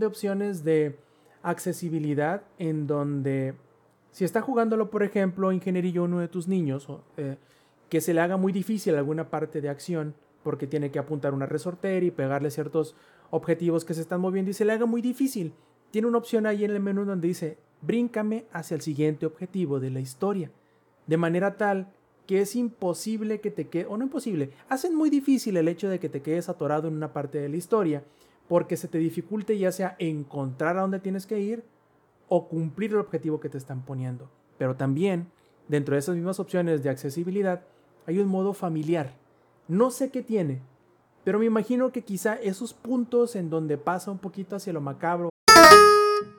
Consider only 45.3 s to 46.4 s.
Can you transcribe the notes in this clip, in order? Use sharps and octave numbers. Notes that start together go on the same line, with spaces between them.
A4
E4
D#4
G#4